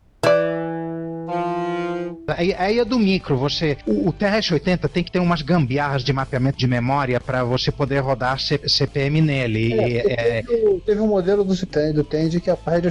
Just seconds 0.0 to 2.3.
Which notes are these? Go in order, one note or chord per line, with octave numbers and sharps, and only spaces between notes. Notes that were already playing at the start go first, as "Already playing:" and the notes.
E3 E4 D5
F3